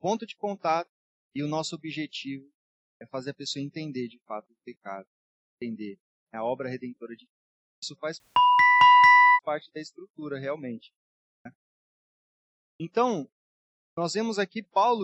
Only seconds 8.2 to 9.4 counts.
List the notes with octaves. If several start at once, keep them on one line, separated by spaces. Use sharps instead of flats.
B5
B6
B5
B6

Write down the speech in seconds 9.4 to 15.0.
parte da estrutura, realmente. Né? Então, nós vemos aqui Paulo